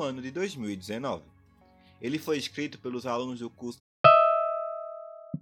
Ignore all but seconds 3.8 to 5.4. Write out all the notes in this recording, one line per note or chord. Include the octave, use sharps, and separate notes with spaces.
D#5 E5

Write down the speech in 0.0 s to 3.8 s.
ano de 2019. Ele foi escrito pelos alunos do curso